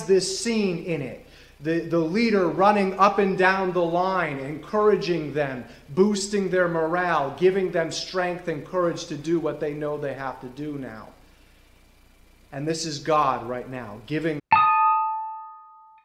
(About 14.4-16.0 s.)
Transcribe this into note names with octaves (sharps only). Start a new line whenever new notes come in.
A5 D#6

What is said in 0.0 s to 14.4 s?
this scene in it. The, the leader running up and down the line, encouraging them, boosting their morale, giving them strength and courage to do what they know they have to do now. And this is God right now giving